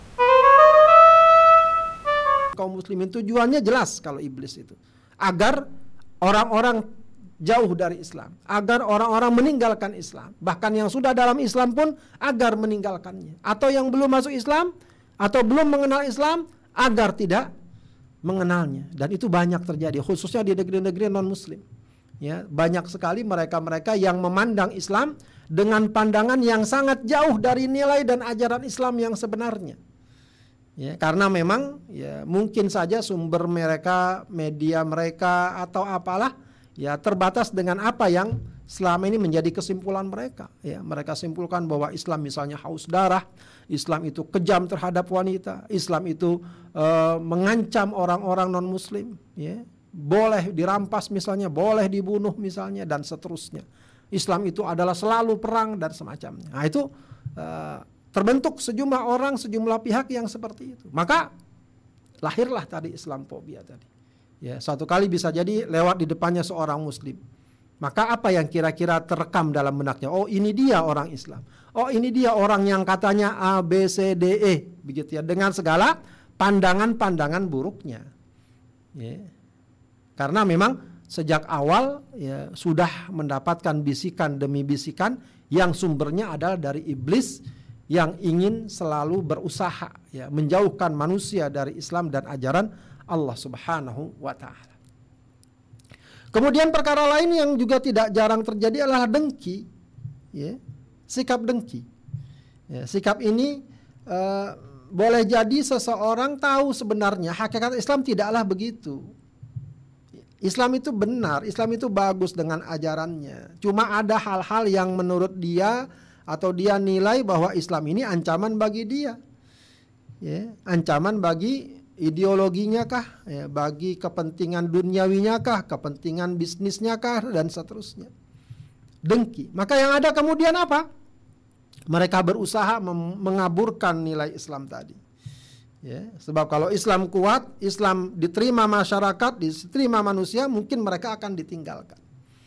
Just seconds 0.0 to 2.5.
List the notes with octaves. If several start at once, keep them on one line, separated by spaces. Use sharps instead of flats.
B4
C5
C#5
D#5
D#5
E5
D5
C#5
C#5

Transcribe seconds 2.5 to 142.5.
kaum muslimin. Tujuannya jelas kalau iblis itu agar orang-orang jauh dari Islam, agar orang-orang meninggalkan Islam, bahkan yang sudah dalam Islam pun agar meninggalkannya, atau yang belum masuk Islam atau belum mengenal Islam agar tidak mengenalnya. Dan itu banyak terjadi, khususnya di negeri-negeri non-Muslim. Ya, banyak sekali mereka-mereka yang memandang Islam dengan pandangan yang sangat jauh dari nilai dan ajaran Islam yang sebenarnya. Ya, karena memang ya mungkin saja sumber mereka, media mereka atau apalah ya terbatas dengan apa yang selama ini menjadi kesimpulan mereka. Ya mereka simpulkan bahwa Islam misalnya haus darah Islam itu kejam terhadap wanita Islam itu uh, mengancam orang-orang non muslim ya. Boleh dirampas misalnya boleh dibunuh misalnya dan seterusnya. Islam itu adalah selalu perang dan semacamnya. Nah itu uh, terbentuk sejumlah orang sejumlah pihak yang seperti itu. Maka lahirlah tadi Islam tadi Ya, satu kali bisa jadi lewat di depannya seorang muslim. Maka apa yang kira-kira terekam dalam benaknya? Oh, ini dia orang Islam. Oh, ini dia orang yang katanya A B C D E begitu ya dengan segala pandangan-pandangan buruknya. Ya. Karena memang sejak awal ya, sudah mendapatkan bisikan demi bisikan yang sumbernya adalah dari iblis yang ingin selalu berusaha ya menjauhkan manusia dari Islam dan ajaran Allah Subhanahu wa taala. Kemudian perkara lain yang juga tidak jarang terjadi adalah dengki, ya, sikap dengki. Ya, sikap ini uh, boleh jadi seseorang tahu sebenarnya hakikat Islam tidaklah begitu. Islam itu benar, Islam itu bagus dengan ajarannya. Cuma ada hal-hal yang menurut dia atau dia nilai bahwa Islam ini ancaman bagi dia. Ya, ancaman bagi ideologinya kah, ya, bagi kepentingan duniawinya kah, kepentingan bisnisnya kah, dan seterusnya. Dengki. Maka yang ada kemudian apa? Mereka berusaha mengaburkan nilai Islam tadi. Ya, sebab kalau Islam kuat, Islam diterima masyarakat, diterima manusia, mungkin mereka akan ditinggalkan.